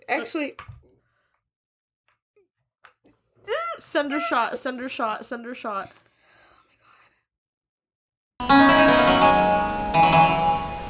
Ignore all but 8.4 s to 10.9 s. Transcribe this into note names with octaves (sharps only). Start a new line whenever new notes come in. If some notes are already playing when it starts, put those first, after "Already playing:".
Already playing: B3
C#4
D#4
E4
D#4
B3
A#3
F#3
G#3
E3
F#3
E3